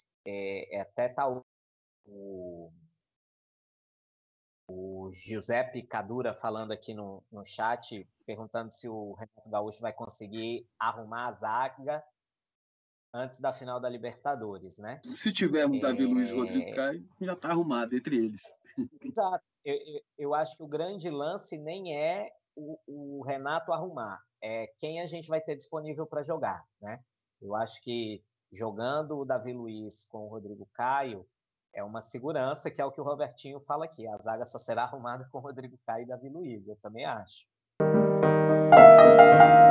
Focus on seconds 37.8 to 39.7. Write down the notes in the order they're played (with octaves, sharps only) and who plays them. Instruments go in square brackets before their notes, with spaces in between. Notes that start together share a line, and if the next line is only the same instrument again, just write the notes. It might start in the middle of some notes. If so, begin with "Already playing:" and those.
Already playing: [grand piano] D#3 G3 A#3
G3
D#3
D#4
[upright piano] F5
[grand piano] A#3 [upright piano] E5
[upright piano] D#5
[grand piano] A#3
[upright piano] F5
[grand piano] D#3
[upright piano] F5